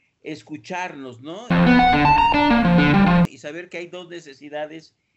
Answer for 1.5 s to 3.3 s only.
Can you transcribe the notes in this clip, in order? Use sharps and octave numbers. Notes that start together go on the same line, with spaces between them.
F2
B3
F#5
D3
A5
A#5
D4
A#3
F3
D3
G3
F3